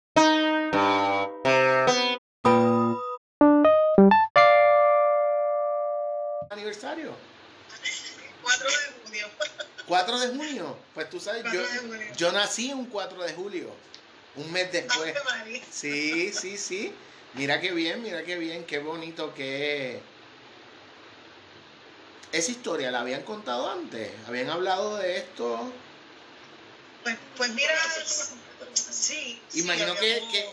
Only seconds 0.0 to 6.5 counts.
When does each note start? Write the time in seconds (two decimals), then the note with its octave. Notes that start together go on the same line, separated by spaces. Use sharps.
0.16 D#4
0.73 G2
1.45 C3
1.87 B3
2.45 A#2 F4 B4 G5 B5 D#6
3.41 D4
3.65 D#5
3.98 G3
4.11 A5
4.36 D5 F5 D6 C7